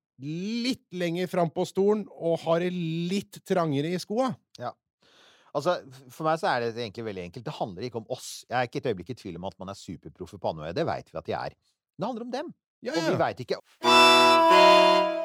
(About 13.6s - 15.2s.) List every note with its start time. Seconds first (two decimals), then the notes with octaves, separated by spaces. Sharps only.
13.84 B2 E4 B5 D6 E6
14.51 F#3 D#5 F5